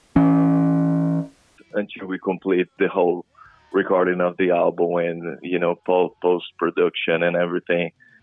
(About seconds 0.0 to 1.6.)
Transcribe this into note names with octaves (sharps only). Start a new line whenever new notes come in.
E3 C#4